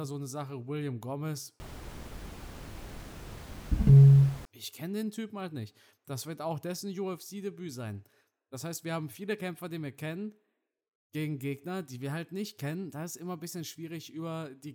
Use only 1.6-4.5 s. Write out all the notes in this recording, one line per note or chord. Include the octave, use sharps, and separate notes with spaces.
D#4
A3
C#3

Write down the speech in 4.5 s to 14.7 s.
ich kenne den Typen halt nicht. Das wird auch dessen UFC-Debüt sein. Das heißt, wir haben viele Kämpfer, die wir kennen, gegen Gegner, die wir halt nicht kennen. Da ist immer ein bisschen schwierig, über die